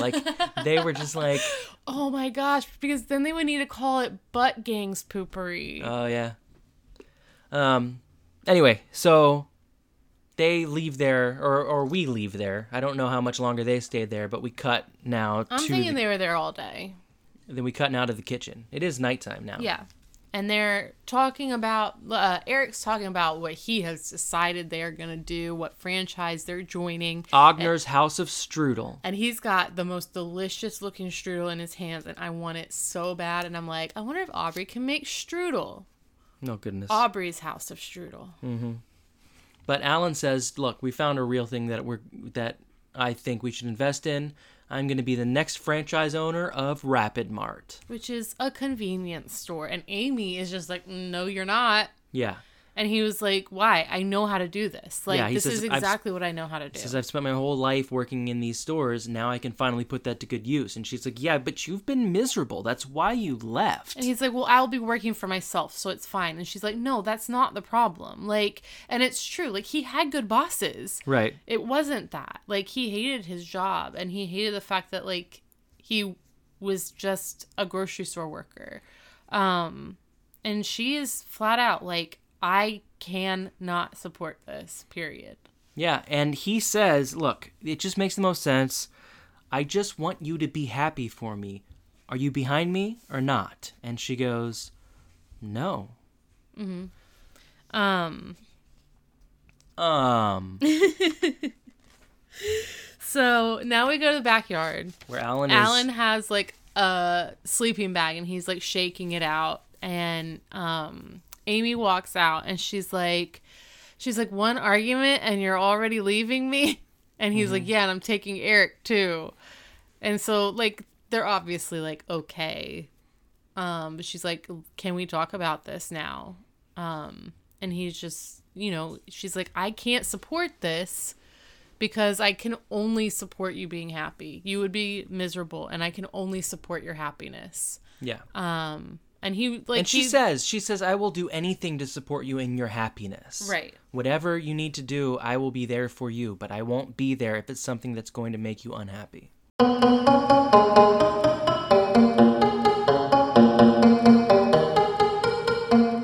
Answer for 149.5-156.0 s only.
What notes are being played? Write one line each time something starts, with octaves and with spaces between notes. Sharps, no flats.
B3
B3
C#4
C#4
G#3
G#3
D#4
D#4
E4
G3
A#3
A#2
G#4
G#4
C#3
C#4
A#2
A#2
A#3
A#3
G3
D#3
G#4
G#4
A#4
A#4
A#3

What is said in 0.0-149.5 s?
Like they were just like, Oh my gosh! Because then they would need to call it Butt Gangs Poopery. oh yeah. Um. Anyway, so they leave there, or or we leave there. I don't know how much longer they stayed there, but we cut now I'm to thinking the, they were there all day. then we cut now to the kitchen. It is nighttime now. Yeah. And they're talking about, uh, Eric's talking about what he has decided they're going to do, what franchise they're joining. Ogner's House of Strudel. And he's got the most delicious looking strudel in his hands, and I want it so bad. And I'm like, I wonder if Aubrey can make strudel. No goodness. Aubrey's House of Strudel. But Alan says, "Look, we found a real thing that we're that I think we should invest in. I'm going to be the next franchise owner of Rapid Mart." which is a convenience store. And Amy is just like, no, you're not. Yeah. And he was like, why? I know how to do this. Like, Yeah, this says, is "I've- exactly what I know how to do. Says I've spent my whole life working in these stores. Now I can finally put that to good use. And she's like, "Yeah, but you've been miserable. That's why you left." And he's like, Well, I'll be working for myself, so it's fine. And she's like, No, that's not the problem. Like, and it's true. Like, he had good bosses. right. It wasn't that. Like, he hated his job and he hated the fact that, like, he was just a grocery store worker. Um, and she is flat out like, I cannot support this, period. Yeah, and he says, "Look, it just makes the most sense. I just want you to be happy for me. Are you behind me or not?" And she goes, "No." Mm hmm. Um, Um, so now we go to the backyard. where Alan is Alan has like a sleeping bag and he's like shaking it out and um Amy walks out and she's like she's like one argument and you're already leaving me and he's like yeah and I'm taking Eric too. And so like they're obviously like okay. Um but she's like can we talk about this now? Um and he's just you know she's like I can't support this because I can only support you being happy. You would be miserable, and I can only support your happiness. Yeah. Um, and he like and she he- says, she says, I will do anything to support you in your happiness. Right. Whatever you need to do, I will be there for you, but I won't be there if it's something that's going to make you unhappy.